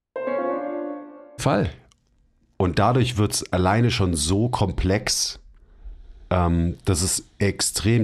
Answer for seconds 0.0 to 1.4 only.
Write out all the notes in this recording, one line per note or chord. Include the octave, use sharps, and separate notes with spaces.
C5
C#4
F4
D4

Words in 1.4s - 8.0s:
Fall. Und dadurch wird es alleine schon so komplex, ähm, dass es extrem